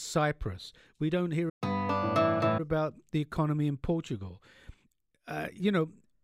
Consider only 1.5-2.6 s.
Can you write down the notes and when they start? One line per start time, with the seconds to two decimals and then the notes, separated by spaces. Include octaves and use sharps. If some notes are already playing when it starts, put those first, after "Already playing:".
1.63 G2 B3
1.89 D4
2.02 A2
2.16 E3
2.42 A2 E3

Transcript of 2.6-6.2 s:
about the economy in Portugal. Uh, you know,